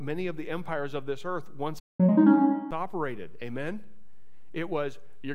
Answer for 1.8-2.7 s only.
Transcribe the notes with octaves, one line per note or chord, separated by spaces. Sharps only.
F#3
G#3
D#4
C#4